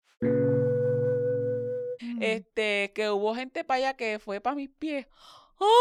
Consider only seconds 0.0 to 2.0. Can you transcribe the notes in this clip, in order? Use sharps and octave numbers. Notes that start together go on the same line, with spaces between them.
A#2 C#3 B4